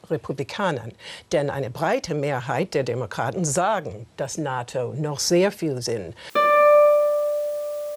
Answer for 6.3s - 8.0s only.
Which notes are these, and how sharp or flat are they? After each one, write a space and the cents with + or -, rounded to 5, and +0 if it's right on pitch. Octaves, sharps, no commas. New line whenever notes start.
D5 +10